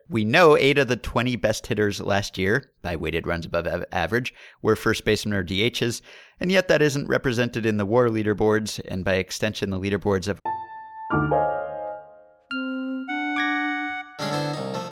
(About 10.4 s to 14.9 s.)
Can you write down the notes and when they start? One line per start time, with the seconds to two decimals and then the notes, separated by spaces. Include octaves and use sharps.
10.45 A5
11.10 D2 D#4 D6 F6
11.31 C5 C#5 D#5 F5 G#5
12.51 C4 F6
13.08 D4 F#5
13.36 D6 G#6 A#6
14.19 D3 G3 G#3 C#4 G#4
14.30 D3 B3 E4 C5
14.54 C2 D#4
14.74 F3 A3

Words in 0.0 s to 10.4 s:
We know eight of the 20 best hitters last year, by weighted runs above average, were first basemen or DHs, and yet that isn't represented in the war leaderboards, and by extension, the leaderboards of